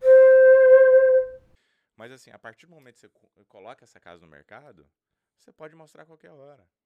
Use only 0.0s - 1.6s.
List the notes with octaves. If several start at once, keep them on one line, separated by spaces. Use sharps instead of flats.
C5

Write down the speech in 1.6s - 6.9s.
Mas assim, a partir do momento que você co- coloca essa casa no mercado, você pode mostrar a qualquer hora.